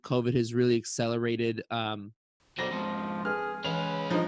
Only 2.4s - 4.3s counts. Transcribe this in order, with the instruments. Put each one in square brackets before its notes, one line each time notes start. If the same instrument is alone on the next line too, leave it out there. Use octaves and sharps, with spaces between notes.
[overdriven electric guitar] B2 F#3 [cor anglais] G3 [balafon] C5 A#5 [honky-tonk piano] A#6
[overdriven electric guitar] F2 G#2 [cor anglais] F3
[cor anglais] G#4 [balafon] B4 [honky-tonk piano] F6
[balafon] E3 [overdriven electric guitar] G#3 C#4 [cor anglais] B4 [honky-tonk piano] F7
[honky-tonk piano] F3 D#4 [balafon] G3 D4 A#5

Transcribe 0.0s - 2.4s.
covid has really accelerated um,